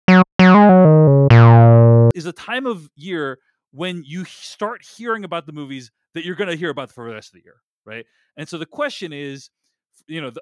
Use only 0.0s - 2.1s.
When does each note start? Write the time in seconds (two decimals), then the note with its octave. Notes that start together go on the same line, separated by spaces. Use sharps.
0.08 F#3
0.39 F#3
0.54 G#3
0.69 F#3
0.85 D#3
1.07 C#3
1.30 A#2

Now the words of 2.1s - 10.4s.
is a time of year when you start hearing about the movies that you're gonna hear about for the rest of the year, right? And so the question is. You know the